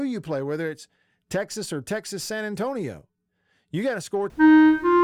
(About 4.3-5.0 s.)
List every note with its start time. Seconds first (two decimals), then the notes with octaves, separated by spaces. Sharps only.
4.39 D#4
4.83 F4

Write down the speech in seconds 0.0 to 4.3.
you play, whether it's Texas or Texas San Antonio, you got to score